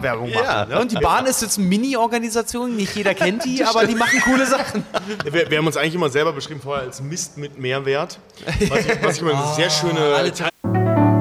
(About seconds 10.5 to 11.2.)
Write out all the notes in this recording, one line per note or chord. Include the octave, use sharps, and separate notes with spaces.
A2 F#3
F#4
E4
A2 F#3 D4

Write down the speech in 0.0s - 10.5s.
Werbung machen. Ja. ne? Und die Bahn ist jetzt eine Mini-Organisation, nicht jeder kennt die, aber die machen coole Sachen. Wir, wir haben uns eigentlich immer selber beschrieben vorher als Mist mit Mehrwert, was ich, was ich immer eine sehr schöne